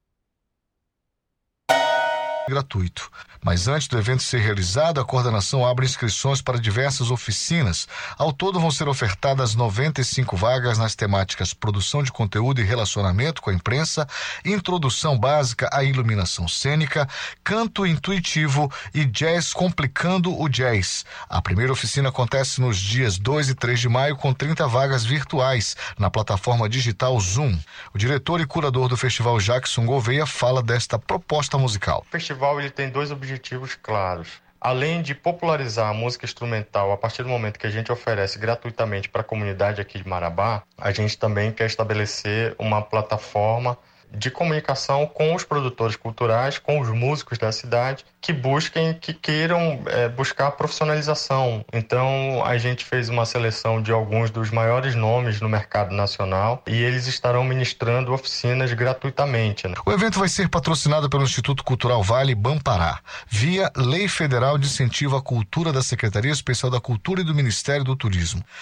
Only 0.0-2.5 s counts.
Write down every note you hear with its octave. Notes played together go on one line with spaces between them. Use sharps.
D#5 E5 F#5 A#5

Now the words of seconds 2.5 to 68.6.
gratuito. Mas antes do evento ser realizado, a coordenação abre inscrições para diversas oficinas. Ao todo vão ser ofertadas 95 vagas nas temáticas produção de conteúdo e relacionamento com a imprensa, introdução básica à iluminação cênica, canto intuitivo e jazz complicando o jazz. A primeira oficina acontece nos dias 2 e 3 de maio com 30 vagas virtuais na plataforma digital Zoom. O diretor e curador do festival Jackson Gouveia fala desta proposta musical. O festival ele tem dois objetivos claros. Além de popularizar a música instrumental a partir do momento que a gente oferece gratuitamente para a comunidade aqui de Marabá, a gente também quer estabelecer uma plataforma de comunicação com os produtores culturais, com os músicos da cidade, que busquem, que queiram é, buscar profissionalização. Então, a gente fez uma seleção de alguns dos maiores nomes no mercado nacional e eles estarão ministrando oficinas gratuitamente. Né? O evento vai ser patrocinado pelo Instituto Cultural Vale Bampará, via Lei Federal de Incentivo à Cultura da Secretaria Especial da Cultura e do Ministério do Turismo.